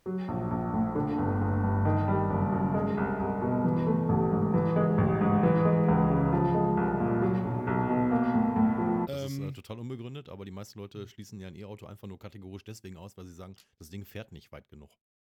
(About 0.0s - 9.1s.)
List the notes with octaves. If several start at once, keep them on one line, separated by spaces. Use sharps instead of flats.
F#3
A#1
A#1
A2
D3
G1
G1
G2
D#3
G3
F#1
F#2
G#3
C2
C2
B2
E3
A3
A1
G#2
E3
G#3
A1
G#2
E3
G#3
C#2
C#3
F3
G#3
C2
A#2
F#3
B1
B1
B2
A#3
A2
A2
F3